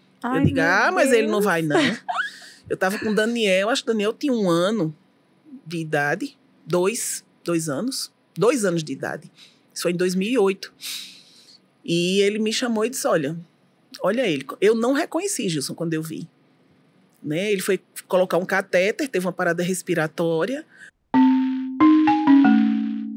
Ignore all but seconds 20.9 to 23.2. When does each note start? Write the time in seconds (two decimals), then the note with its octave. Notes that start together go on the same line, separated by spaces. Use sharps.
21.14 C4
21.80 D#4
22.07 G#5
22.27 C#4
22.45 A3